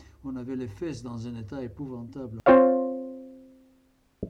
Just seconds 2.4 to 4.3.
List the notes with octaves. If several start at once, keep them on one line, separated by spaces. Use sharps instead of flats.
C4 F4 C5 C#5 F5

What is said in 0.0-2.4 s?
On avait les fesses dans un état épouvantable